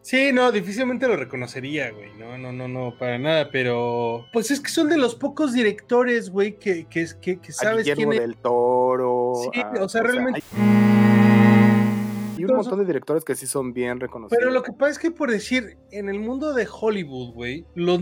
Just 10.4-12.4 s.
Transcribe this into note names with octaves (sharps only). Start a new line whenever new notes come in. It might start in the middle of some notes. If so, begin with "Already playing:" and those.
A#2 G#3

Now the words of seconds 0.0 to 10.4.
Sí, no, difícilmente lo reconocería, güey. No, no, no, no, para nada, pero. Pues es que son de los pocos directores, güey, que, que, que, que sabes a quién es. del Toro. Sí, o sea, realmente.